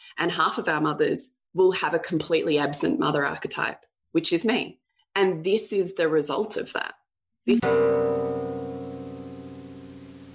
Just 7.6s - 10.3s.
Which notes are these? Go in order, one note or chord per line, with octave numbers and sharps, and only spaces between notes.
F#2 C3 G3 B3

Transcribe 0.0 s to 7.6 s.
And half of our mothers will have a completely absent mother archetype which is me. And this is the result of that. This